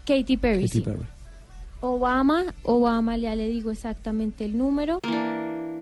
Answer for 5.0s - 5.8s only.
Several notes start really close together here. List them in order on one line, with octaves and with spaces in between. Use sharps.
A#3 E3 D4